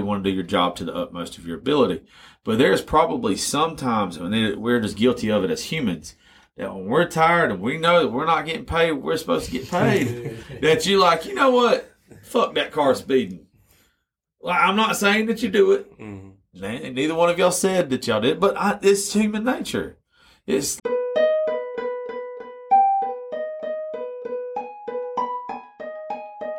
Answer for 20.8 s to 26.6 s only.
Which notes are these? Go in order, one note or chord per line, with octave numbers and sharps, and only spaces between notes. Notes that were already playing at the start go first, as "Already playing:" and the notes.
B4
D#5
B4
B4
B4
B4
G5
B4
D#5
D#5
B4
B4
G#5
B4
B5
G#5
D#5
G#5
D#5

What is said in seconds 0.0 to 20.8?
want to do your job to the utmost of your ability. But there's probably sometimes when we're just guilty of it as humans that when we're tired and we know that we're not getting paid, we're supposed to get paid. that you like, you know what? Fuck that car speeding. Well, I'm not saying that you do it. Mhm. Man, neither one of y'all said that y'all did, but I, it's human nature. It's